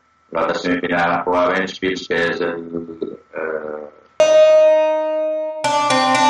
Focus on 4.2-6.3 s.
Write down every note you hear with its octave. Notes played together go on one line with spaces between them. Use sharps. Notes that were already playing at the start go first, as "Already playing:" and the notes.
Already playing: D#4
D4
C4
D4